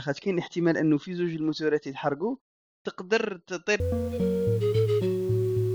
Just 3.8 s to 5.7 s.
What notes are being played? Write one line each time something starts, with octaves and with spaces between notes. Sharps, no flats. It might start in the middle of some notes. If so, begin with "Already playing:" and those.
Already playing: F2 B4
A#3
B4
F#3 A#4
A2
G#4
A2 A4
G#4
F#3 F#4
A2
A2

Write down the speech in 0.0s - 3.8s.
خاطر كاين احتمال إنه في زوج الموتورات يتحرقوا تقدر تطير